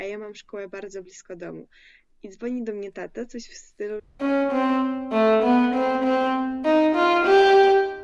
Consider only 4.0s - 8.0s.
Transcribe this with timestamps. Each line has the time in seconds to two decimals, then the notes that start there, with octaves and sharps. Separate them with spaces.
4.21 C#4
4.52 C4
5.12 A3
5.43 B3
5.74 C4
6.04 C4
6.65 D#4
6.95 F4
7.25 G4